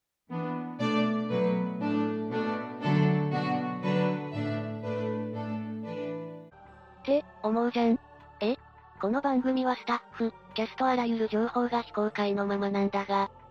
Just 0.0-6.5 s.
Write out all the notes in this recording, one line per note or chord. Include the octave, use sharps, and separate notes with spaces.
E3 B3 D4
B2 A3 D4 D5
B2 F#3 A3 B4
A2 A3 D4
B2 A3 D4
D3 F#3 A3 D4 A4
B2 F#3 D4 F#4
D3 F#3 D4 B4
A2 A3 D4 E5
A2 A3 D4 B4
A2 A3 D4 A4
E3 D4 B4